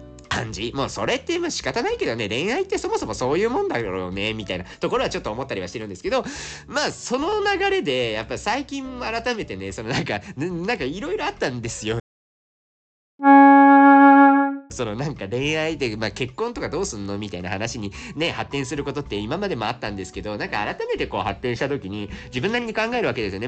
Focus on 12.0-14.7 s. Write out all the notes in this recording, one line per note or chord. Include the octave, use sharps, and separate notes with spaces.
C#4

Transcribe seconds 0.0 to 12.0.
感じ？もうそれってまあ仕方ないけどね、恋愛ってそもそもそういうもんだろうね、みたいな。ところはちょっと思ったりはしてるんですけど、まあその流れで、やっぱ最近改めてね、そのなんか、 なんかいろいろあったんですよ。